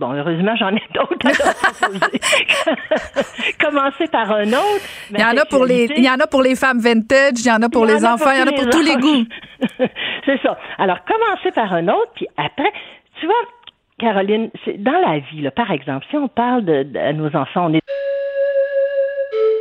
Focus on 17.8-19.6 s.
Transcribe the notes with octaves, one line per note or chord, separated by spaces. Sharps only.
C#5
A4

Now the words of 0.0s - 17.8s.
Bon, heureusement, j'en ai d'autres Commencer par un autre. Il y en a pour les, il y en a pour les femmes vintage, il y en a pour les enfants, il y en a pour tous les goûts. C'est ça. Alors, commencer par un autre, puis après, tu vois, Caroline, dans la vie, là, par exemple, si on parle de, nos enfants, on est